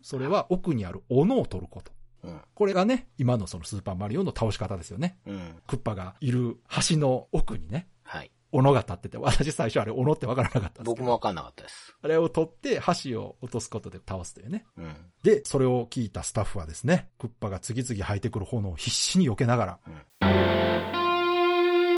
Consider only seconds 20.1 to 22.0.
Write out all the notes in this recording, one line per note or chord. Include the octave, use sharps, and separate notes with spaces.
F#2 F3 G3 A3
F4